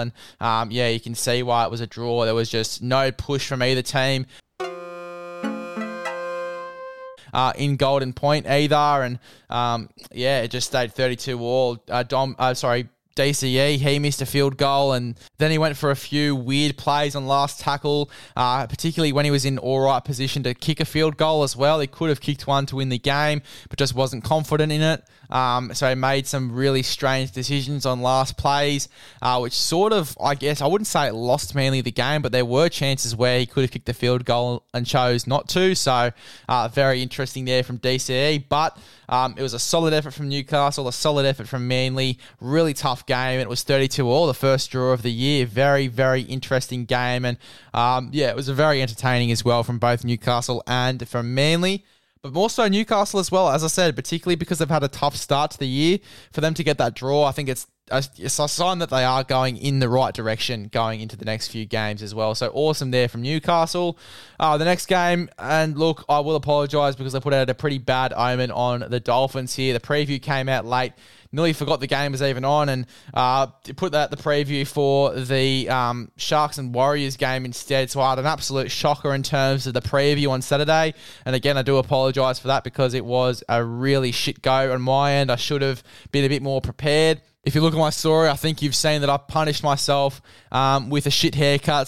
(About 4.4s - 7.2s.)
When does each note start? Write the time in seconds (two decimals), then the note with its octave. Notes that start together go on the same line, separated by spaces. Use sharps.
4.60 F3 F#4 F5
5.43 A3 C#4 F#6
5.76 A3 C5 E5
6.05 E5 G#5 A#5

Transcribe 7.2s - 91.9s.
uh, in Golden Point either. And um, yeah, it just stayed 32 all. Uh, Dom, uh, sorry, DCE. He missed a field goal, and then he went for a few weird plays on last tackle, uh, particularly when he was in all right position to kick a field goal as well. He could have kicked one to win the game, but just wasn't confident in it. Um, so he made some really strange decisions on last plays, uh, which sort of, I guess, I wouldn't say it lost Manly the game, but there were chances where he could have kicked the field goal and chose not to. So uh, very interesting there from DCE, but um, it was a solid effort from Newcastle, a solid effort from Manly. Really tough game. It was 32 all, the first draw of the year. Very, very interesting game. And um, yeah, it was a very entertaining as well from both Newcastle and from Manly but more so Newcastle as well. As I said, particularly because they've had a tough start to the year, for them to get that draw, I think it's it's a sign that they are going in the right direction going into the next few games as well. So awesome there from Newcastle. Uh, the next game, and look, I will apologise because I put out a pretty bad omen on the Dolphins here. The preview came out late nearly forgot the game was even on and uh, put that the preview for the um, Sharks and Warriors game instead. So I had an absolute shocker in terms of the preview on Saturday. And again, I do apologise for that because it was a really shit go on my end. I should have been a bit more prepared. If you look at my story, I think you've seen that I've punished myself um, with a shit haircut.